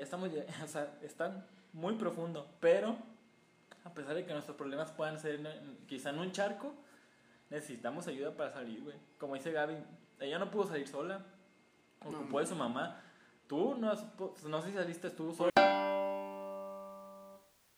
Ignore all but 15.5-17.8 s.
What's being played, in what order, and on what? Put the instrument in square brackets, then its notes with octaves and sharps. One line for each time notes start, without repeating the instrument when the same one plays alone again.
[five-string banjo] G3 D4 F5 G5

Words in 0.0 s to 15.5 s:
Ya estamos, o sea, están muy profundo. Pero, a pesar de que nuestros problemas puedan ser quizá en un charco, necesitamos ayuda para salir, güey. Como dice Gaby, ella no pudo salir sola. Ocupó de su mamá. Tú no, has no sé si saliste tú solo.